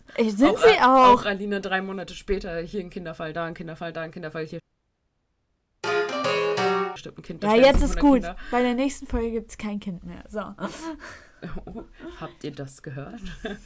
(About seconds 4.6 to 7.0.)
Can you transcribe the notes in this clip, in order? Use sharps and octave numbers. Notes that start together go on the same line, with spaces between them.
F3 G#3 F4
C4 D5
E3 G#3 C5 C#5
F#3 G3 F#4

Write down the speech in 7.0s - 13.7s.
stirbt ein Kind. Ja, jetzt ist 500 gut. Kinder. Bei der nächsten Folge gibt es kein Kind mehr. So. Oh, habt ihr das gehört?